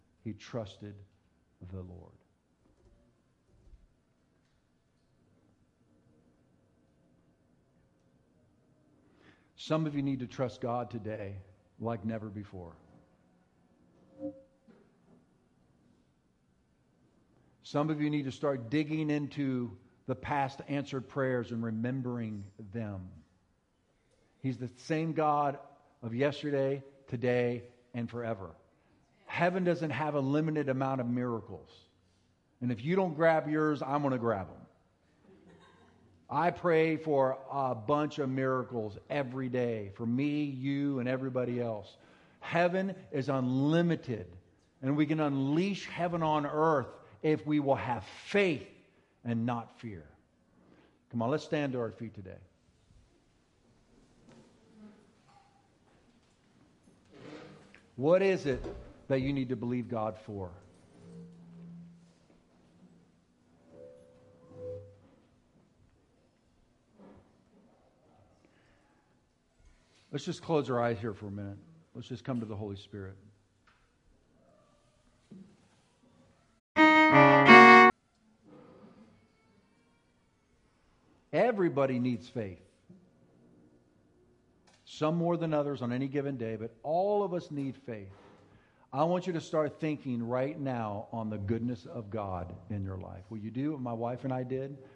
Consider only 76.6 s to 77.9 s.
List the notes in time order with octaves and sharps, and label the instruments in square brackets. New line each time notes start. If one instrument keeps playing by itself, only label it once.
[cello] D#4
C#3 D4
A#3 F#4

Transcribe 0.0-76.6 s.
He trusted the Lord. Some of you need to trust God today like never before. Some of you need to start digging into the past answered prayers and remembering them. He's the same God of yesterday, today, and forever. Heaven doesn't have a limited amount of miracles. And if you don't grab yours, I'm going to grab them. I pray for a bunch of miracles every day for me, you, and everybody else. Heaven is unlimited, and we can unleash heaven on earth if we will have faith and not fear. Come on, let's stand to our feet today. What is it that you need to believe God for? Let's just close our eyes here for a minute. Let's just come to the Holy Spirit.